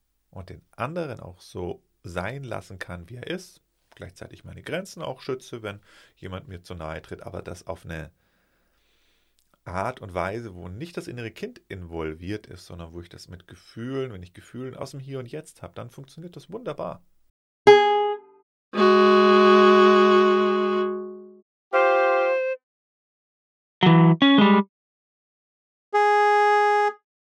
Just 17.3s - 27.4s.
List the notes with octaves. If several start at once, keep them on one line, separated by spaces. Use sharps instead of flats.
G#4
G#3 F#4
F4 G4 C5
E3 F#3
C#4
G3 G#3
G#4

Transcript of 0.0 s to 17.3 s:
und den anderen auch so sein lassen kann, wie er ist, gleichzeitig meine Grenzen auch schütze, wenn jemand mir zu nahe tritt, aber das auf eine Art und Weise, wo nicht das innere Kind involviert ist, sondern wo ich das mit Gefühlen, wenn ich Gefühlen aus dem Hier und Jetzt habe, dann funktioniert das wunderbar.